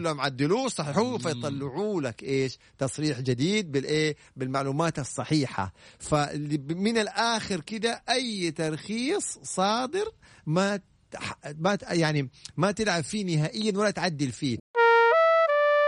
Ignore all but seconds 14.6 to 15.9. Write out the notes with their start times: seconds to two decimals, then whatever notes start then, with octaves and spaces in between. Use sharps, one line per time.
14.77 A#4
15.13 E5
15.48 D5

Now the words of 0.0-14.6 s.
لهم عدلوه صححوه فيطلعوا لك إيش؟ تصريح جديد بالإيه؟ بالمعلومات الصحيحة. فمن الآخر كده أي ترخيص صادر ما ما يعني ما تلعب فيه نهائيا ولا تعدل فيه.